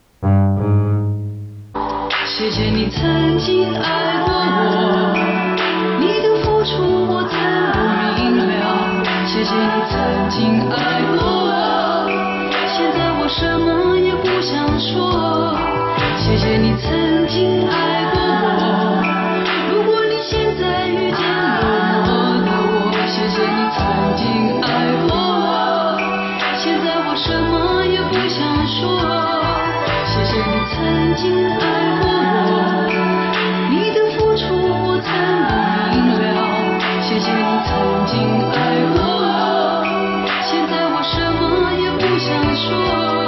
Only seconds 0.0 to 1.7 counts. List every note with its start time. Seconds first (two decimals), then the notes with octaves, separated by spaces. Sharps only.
0.24 G2
0.58 G#2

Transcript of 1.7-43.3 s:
谢谢你曾经爱过我，你的付出我曾不明了。谢谢你曾经爱过我，现在我什么也不想说。谢谢你曾经爱。曾经爱过我你的付出我才能明了谢谢你曾经爱过我。现在我什么也不想说